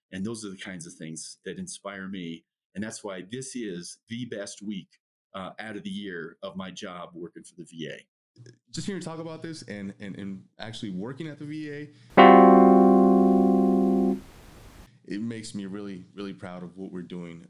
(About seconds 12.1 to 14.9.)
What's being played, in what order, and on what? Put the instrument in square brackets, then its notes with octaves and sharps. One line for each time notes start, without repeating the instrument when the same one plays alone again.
[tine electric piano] G3 C4 F4 F#4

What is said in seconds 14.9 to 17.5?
it makes me really, really proud of what we're doing.